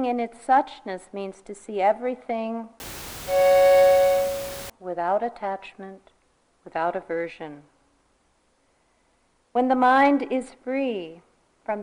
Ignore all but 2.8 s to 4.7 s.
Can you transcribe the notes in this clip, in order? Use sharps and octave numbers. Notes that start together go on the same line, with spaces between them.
C#5 F#5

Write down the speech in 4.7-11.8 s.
without attachment, without aversion. When the mind is free from